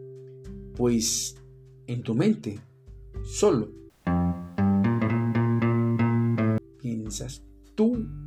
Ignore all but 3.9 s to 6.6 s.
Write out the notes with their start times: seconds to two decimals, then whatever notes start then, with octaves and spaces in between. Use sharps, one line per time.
4.07 F2
4.58 G2
4.84 A#2
5.01 A2
5.10 A#2
5.35 A#2
5.62 A#2
5.99 A#2
6.38 A2